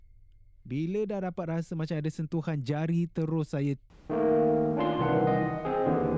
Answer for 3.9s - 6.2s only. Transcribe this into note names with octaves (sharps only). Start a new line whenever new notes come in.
D#3 A3 A#3
C#4 D4 F4 C6
C2 D#3 E3 F#5
D#5
C4 G#4
D#2 D3 E3